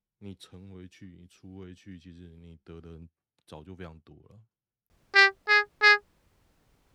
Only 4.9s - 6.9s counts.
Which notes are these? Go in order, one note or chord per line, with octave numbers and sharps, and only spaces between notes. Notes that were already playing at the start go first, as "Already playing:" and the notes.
G4
G#4
G#4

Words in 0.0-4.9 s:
你乘回去，你除回去，其实你得的人早就非常多了。